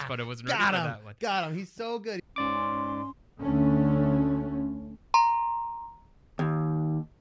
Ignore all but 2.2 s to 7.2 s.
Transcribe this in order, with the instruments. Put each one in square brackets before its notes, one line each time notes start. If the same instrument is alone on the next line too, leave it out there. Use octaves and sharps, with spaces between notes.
[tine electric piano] G#2 D5 D6 [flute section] C#4 C6
[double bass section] D2 D3 A3 C#4
[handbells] A#5 C6
[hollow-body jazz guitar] D#2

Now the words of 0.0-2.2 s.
spot. I wasn't ready Got for him, that one. got him. He's so good.